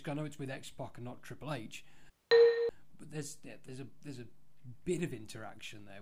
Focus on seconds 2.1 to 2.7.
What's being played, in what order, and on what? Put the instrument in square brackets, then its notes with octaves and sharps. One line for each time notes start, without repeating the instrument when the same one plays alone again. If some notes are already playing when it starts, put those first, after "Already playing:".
[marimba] A#4